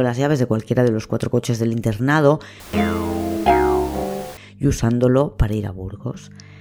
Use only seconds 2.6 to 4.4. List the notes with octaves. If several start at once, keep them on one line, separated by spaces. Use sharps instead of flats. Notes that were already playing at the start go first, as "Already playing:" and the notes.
F2 G#3 E4 A4 F5
C#2 D#4 F#4 F5 G#5
D2 G3